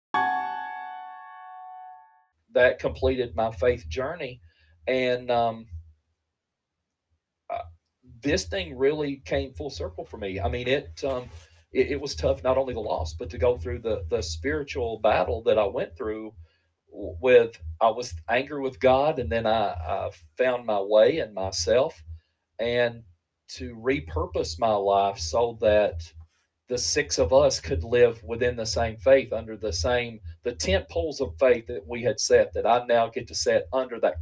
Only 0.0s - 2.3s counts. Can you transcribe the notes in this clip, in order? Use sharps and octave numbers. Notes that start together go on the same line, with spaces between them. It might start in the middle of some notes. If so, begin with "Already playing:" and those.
F#5 G#5 A5 C#6 G#6